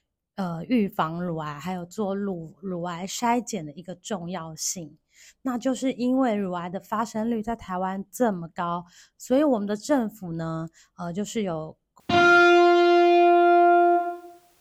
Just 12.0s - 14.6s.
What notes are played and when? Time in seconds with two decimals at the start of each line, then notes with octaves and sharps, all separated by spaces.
12.10 F4 F5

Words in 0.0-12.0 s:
呃预防乳癌，还有做乳乳癌筛检的一个重要性。那就是因为乳癌的发生率在台湾这么高，所以我们的政府呢，呃，就是有。